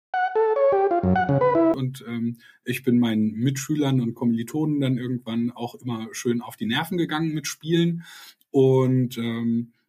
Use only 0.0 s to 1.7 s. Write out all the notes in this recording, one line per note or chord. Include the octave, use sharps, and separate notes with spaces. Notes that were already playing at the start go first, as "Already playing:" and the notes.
F#5
A4
C#5
G4
F4
F#2
F#5
C#3
B4
E4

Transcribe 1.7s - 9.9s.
Und ähm, ich bin meinen Mitschülern und Kommilitonen dann irgendwann auch immer schön auf die Nerven gegangen mit Spielen. Und ähm,